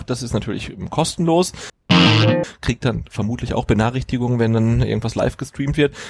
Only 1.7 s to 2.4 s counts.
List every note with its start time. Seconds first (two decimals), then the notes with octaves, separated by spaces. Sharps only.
1.90 F2 D#3
2.06 A2
2.22 F3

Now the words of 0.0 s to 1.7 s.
Das ist natürlich ähm, kostenlos,